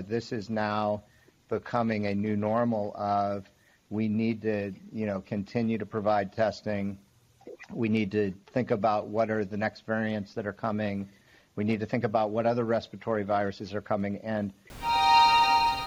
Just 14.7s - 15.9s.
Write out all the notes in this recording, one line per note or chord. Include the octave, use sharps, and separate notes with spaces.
G5 A#5 D#6 F6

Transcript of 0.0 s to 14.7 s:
This is now becoming a new normal of we need to, you know, continue to provide testing. We need to think about what are the next variants that are coming. We need to think about what other respiratory viruses are coming and